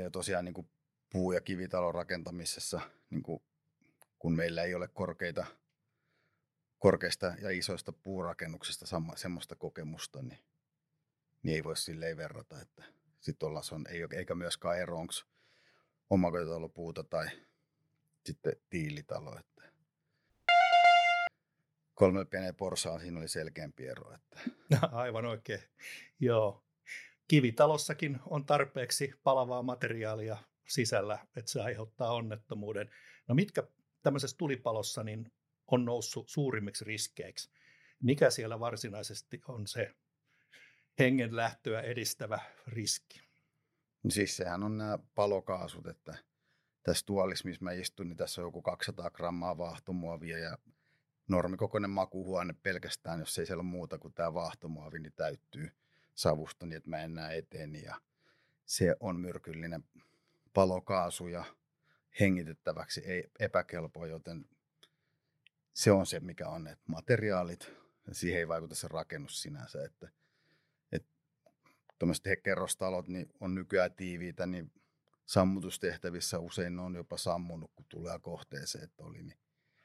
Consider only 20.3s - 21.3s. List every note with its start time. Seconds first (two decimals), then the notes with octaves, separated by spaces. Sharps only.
20.49 F5
20.60 F#5
20.72 F5
20.84 F5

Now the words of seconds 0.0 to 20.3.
Ja tosiaan niin kuin puu- ja kivitalon rakentamisessa, niin kuin kun meillä ei ole korkeita, korkeista ja isoista puurakennuksista sama, semmoista kokemusta, niin, niin ei voi silleen verrata, että sitten ollaan on, ei, eikä myöskään ero, onko omakotitalopuuta tai sitten tiilitalo, että